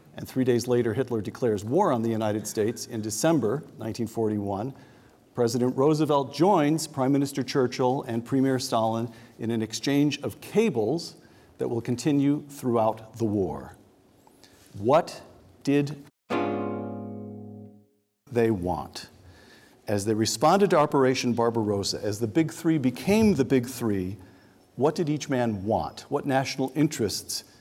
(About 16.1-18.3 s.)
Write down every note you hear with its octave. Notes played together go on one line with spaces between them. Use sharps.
G#2 B3 C#4 D4 F4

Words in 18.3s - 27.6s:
they want? As they responded to Operation Barbarossa, as the Big Three became the Big Three, what did each man want? What national interests